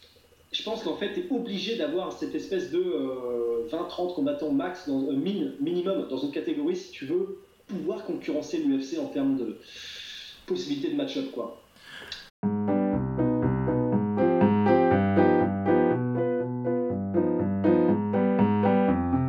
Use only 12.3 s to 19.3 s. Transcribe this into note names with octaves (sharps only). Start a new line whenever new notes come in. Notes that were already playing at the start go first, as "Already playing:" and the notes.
G#2
G3 B3 D4
C2
B2 B3 D#4
C2
B2 B3 D#4
G#2
F3 C4 G4
G#2
F3 C4 G4
G2
F3 B3 D#4 G4
G2
F3 B3 D#4 G4
B2
B3 F4 B4
B2
B3 F4 B4
G2
F3 B3 D#4
G2
F3 B3 D#4
G#2
G3 B3
G#2
G3 B3
F2
C3